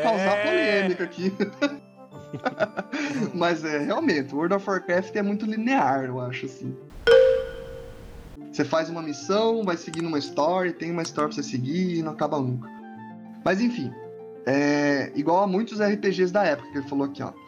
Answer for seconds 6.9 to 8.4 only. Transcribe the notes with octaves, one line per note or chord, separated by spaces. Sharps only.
A#4 C5